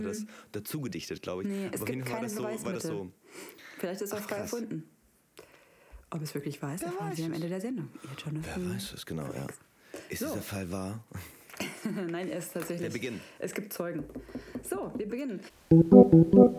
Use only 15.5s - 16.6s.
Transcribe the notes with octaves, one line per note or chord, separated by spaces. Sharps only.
E3
G3 B3
E3
G3 B3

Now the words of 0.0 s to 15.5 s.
das dazu gedichtet, glaube ich. Nee, es aber auf jeden Fall war das, so, war das so. Vielleicht ist es auch frei erfunden. Ob es wirklich wahr ist, erfahren Sie am Ende der Sendung. Wer weiß es genau, ja. Ist so. dieser Fall wahr? Nein, er ist tatsächlich. Wir beginnen. Es gibt Zeugen. So, wir beginnen.